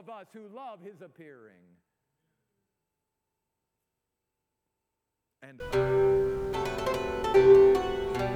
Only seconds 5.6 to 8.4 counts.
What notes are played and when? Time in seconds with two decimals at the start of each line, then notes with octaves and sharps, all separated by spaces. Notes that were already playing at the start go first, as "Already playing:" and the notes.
Already playing: B4
5.72 C3 G3
6.53 C3 F#3 A3 A4
6.65 B4
6.78 A4
6.86 C5
6.94 B4
7.24 A4
7.34 C3 E3 A3 G4
7.55 G4
7.75 F#4
8.15 B2 G3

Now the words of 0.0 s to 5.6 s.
of us who love his appearing. And